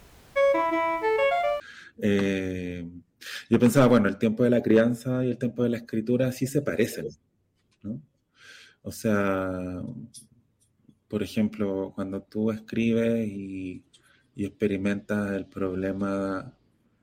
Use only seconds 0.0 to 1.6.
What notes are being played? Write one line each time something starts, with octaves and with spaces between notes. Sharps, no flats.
C#5
E4
E4
A4
C#5
F5
D5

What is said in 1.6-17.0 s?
Eh, yo pensaba, bueno, el tiempo de la crianza y el tiempo de la escritura sí se parecen, ¿no? O sea, por ejemplo, cuando tú escribes y, experimentas el problema,